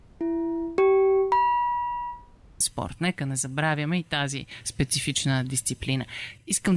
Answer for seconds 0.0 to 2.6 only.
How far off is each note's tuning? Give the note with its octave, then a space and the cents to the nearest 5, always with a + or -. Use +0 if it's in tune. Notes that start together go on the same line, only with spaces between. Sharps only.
E4 +15
G4 -25
B5 -35